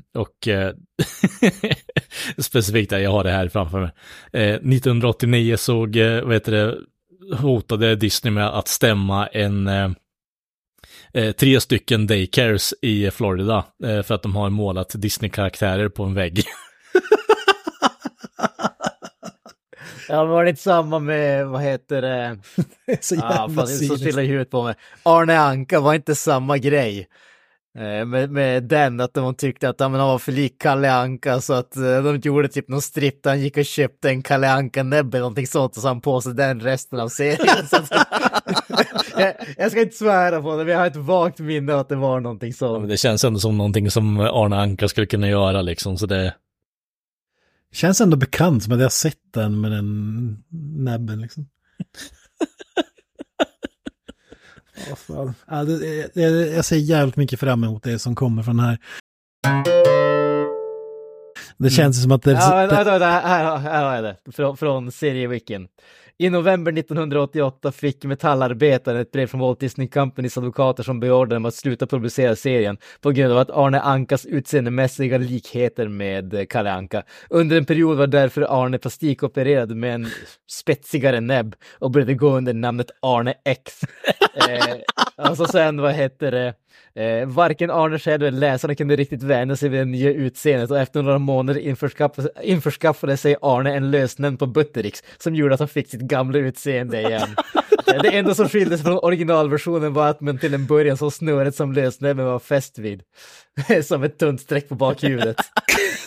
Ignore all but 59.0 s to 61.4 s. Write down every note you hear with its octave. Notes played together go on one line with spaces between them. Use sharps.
C#3
F3
D3